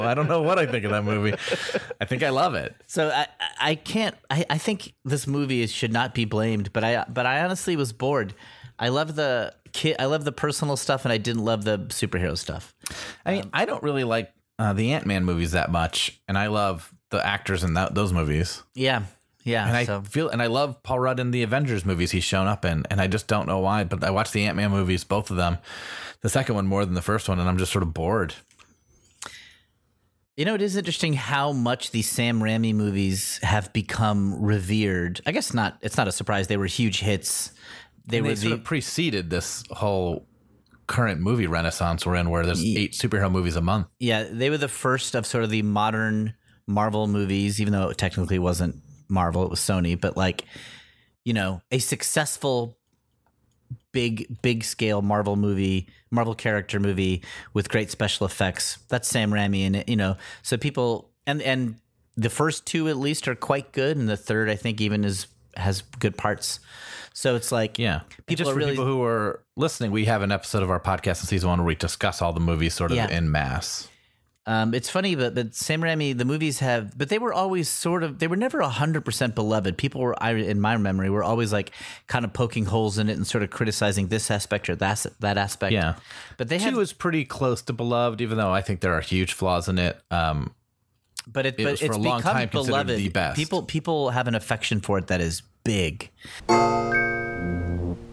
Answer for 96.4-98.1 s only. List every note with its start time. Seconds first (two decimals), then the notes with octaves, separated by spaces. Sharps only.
96.49 A#2 C#3 C5 A5 C#6
96.92 G6 C#7
97.35 F2